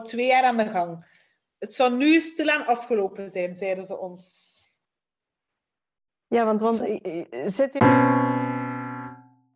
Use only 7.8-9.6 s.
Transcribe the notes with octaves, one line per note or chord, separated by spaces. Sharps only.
B2 C4 C#4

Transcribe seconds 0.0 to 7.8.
twee jaar aan de gang. Het zou nu stilaan afgelopen zijn, zeiden ze ons. Ja, want, want zitten